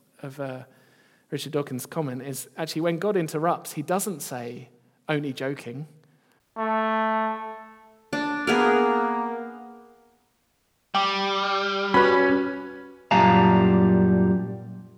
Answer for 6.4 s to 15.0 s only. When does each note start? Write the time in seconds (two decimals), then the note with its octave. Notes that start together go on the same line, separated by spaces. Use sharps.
6.58 A3
8.13 D4
8.47 A#3 B3 G#4 A#4
10.95 G3 G5 D6
11.94 C#4 F#4 B4 B5
13.11 F#2 A#2 G3 F5 A5 A#5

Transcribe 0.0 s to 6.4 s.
of uh, Richard Dawkins' comment is actually when God interrupts, he doesn't say, only joking.